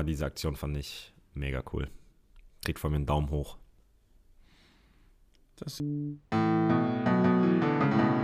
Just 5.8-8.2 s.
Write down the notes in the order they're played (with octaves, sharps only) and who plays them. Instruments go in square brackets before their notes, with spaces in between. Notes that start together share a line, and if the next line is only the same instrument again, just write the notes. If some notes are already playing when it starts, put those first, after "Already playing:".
Already playing: [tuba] D3
[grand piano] A2 [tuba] E3
[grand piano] B2
[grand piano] B2 [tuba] F#3
[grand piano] B2
E3
D3
[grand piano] C#3 [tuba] G#3
[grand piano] A2
B2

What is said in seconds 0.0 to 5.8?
diese Aktion fand ich mega cool. Kriegt von mir einen Daumen hoch. Das